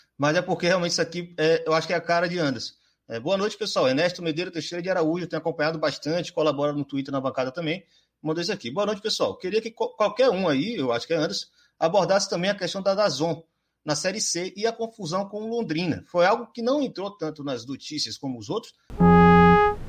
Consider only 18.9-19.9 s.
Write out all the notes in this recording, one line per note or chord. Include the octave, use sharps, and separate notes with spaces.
F2 G#4